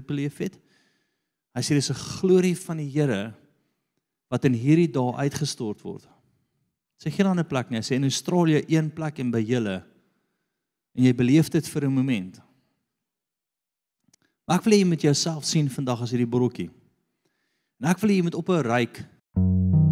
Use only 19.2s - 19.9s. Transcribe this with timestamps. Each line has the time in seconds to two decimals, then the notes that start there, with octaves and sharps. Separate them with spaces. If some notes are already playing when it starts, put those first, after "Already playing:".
19.36 F#2
19.73 D#3